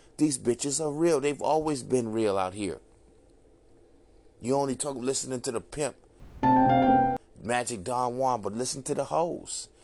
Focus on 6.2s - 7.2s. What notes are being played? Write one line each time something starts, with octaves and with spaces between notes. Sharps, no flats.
C3 A5
G5
C3 F5
G5
B3